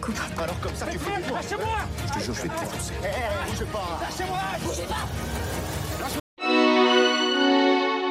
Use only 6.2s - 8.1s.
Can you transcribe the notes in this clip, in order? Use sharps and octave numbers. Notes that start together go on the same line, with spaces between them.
B3 D#4 F#4 E6
F#6
C#4 F#4 A4